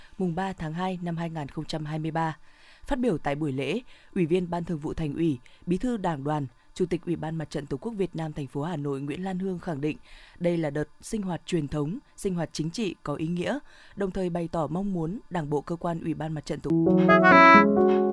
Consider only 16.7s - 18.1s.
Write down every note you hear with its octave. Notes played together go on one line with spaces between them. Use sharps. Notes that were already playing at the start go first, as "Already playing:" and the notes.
Already playing: E3
F#3
G#4 E5
F#4
C#4 E4
G#3
F#4